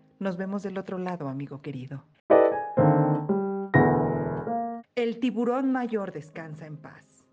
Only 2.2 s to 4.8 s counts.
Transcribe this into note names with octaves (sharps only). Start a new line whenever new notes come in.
E4 G4 A4 B4 D5 D#5
G#5
D3 D#3 A#3 C4
G3
E1 D2 B3 E4 F#5 A#6
A#3